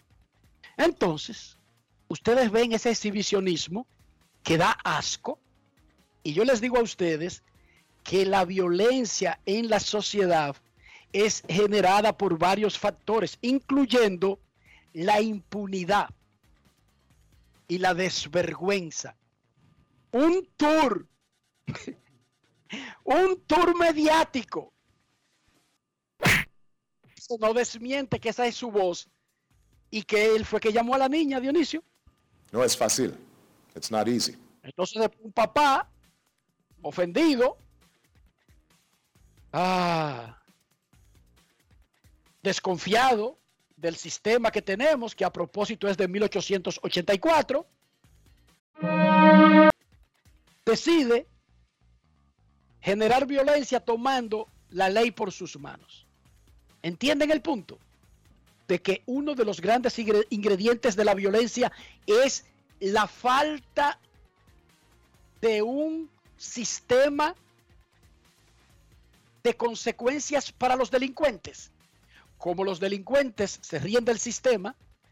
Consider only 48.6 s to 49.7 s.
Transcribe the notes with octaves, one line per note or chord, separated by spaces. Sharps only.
F3 D#4
F#3
G3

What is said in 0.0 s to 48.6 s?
Entonces, ustedes ven ese exhibicionismo que da asco. Y yo les digo a ustedes que la violencia en la sociedad es generada por varios factores, incluyendo la impunidad y la desvergüenza. Un tour, un tour mediático. Eso no desmiente que esa es su voz y que él fue que llamó a la niña, Dionisio. No es fácil. It's not easy. Entonces, un papá ofendido, ah, desconfiado del sistema que tenemos, que a propósito es de 1884,